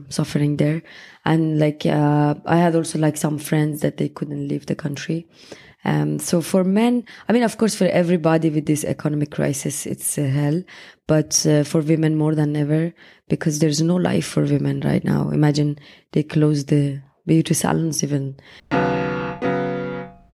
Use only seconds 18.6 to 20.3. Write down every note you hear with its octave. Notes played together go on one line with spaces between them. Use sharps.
D#2 C#3 F#3 B3
C#3 F#3 B3